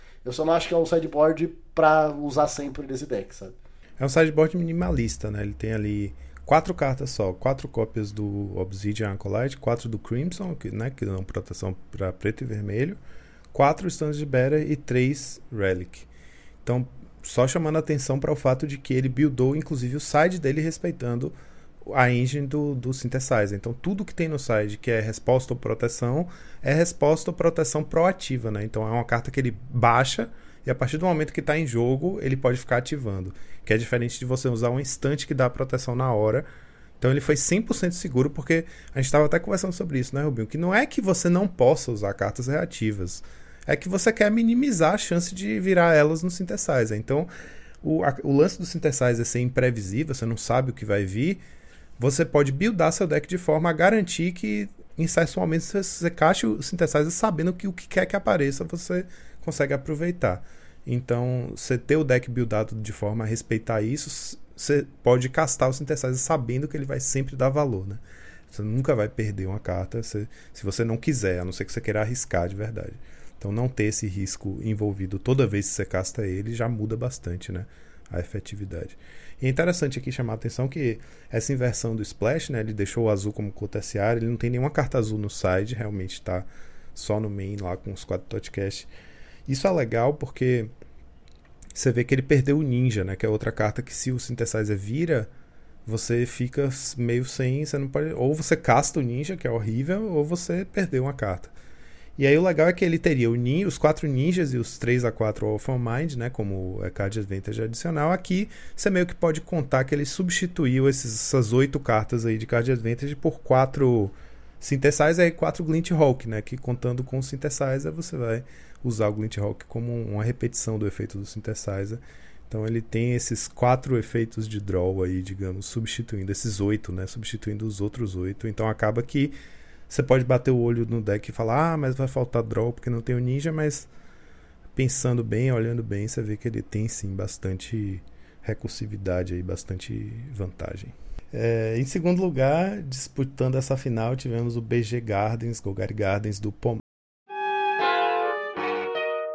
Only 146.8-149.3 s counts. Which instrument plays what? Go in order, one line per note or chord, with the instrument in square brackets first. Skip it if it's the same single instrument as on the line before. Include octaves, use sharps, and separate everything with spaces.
[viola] G4 G#5
[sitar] A3 F4 B4
[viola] G#4 D5
[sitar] G2 [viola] F#4 A#4
[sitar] D#5